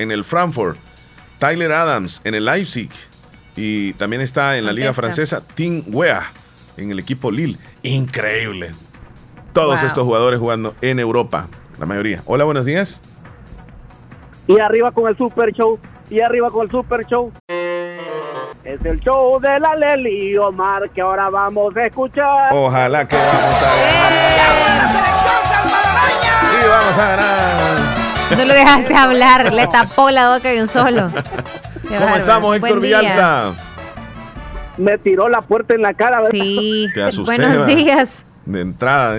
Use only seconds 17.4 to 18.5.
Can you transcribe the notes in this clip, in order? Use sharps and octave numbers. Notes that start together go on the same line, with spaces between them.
F3
E3
D#3
D3
C3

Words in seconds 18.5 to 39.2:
Es el show de la Leli y Omar que ahora vamos a escuchar. Ojalá que vamos a ganar. Y vamos a ganar. No lo dejaste hablar, le tapó la boca de un solo. Qué ¿Cómo bárbaro. estamos, Héctor día. Villalta? Me tiró la puerta en la cara. ¿verdad? Sí, Te asusté, buenos ¿verdad? días. De entrada,